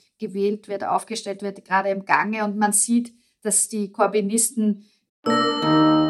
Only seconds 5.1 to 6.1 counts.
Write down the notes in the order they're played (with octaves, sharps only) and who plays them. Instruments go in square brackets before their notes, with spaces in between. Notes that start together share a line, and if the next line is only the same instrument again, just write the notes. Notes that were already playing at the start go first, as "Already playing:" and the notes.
[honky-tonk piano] A#3 [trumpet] D4 [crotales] E6 A#6
[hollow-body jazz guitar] D#2 [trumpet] D#4